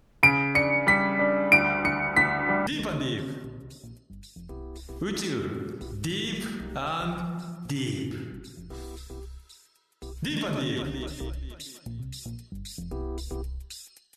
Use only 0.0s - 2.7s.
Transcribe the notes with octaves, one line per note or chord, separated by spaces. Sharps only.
C#3 D7
D4 C#7
G3 B6
D4
D2 D7
D2 C#7
D2 B6
G3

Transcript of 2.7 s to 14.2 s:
ディープディープ。宇宙。ディープディープ。ディープディー